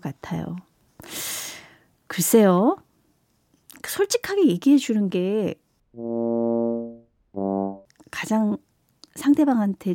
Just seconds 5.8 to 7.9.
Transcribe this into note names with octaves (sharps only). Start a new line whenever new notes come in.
A#2
G2